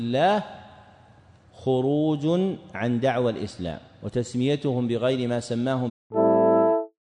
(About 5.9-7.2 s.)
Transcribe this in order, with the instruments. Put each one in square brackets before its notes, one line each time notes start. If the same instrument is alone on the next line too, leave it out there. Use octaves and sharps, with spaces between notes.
[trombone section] A2 G3 C4 E4 A4